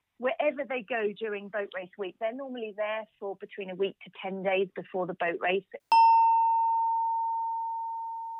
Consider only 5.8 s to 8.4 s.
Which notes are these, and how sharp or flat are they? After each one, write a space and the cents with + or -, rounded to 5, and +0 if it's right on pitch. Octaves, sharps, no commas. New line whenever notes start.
A#5 -40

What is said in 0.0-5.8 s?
wherever they go during boat race week, they're normally there for between a week to 10 days before the boat race